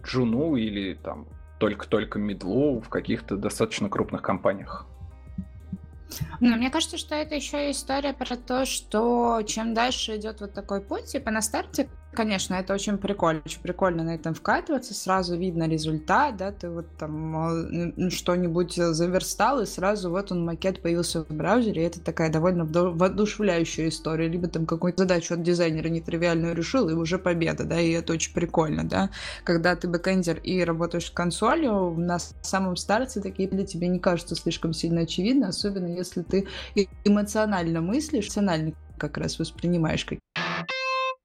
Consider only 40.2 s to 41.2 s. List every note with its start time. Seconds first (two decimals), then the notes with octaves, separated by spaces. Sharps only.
40.37 E2 F3
40.71 C5